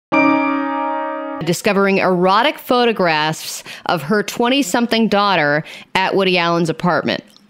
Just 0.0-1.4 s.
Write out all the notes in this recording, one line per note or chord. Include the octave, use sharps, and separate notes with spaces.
C#4 D#4 D6 D7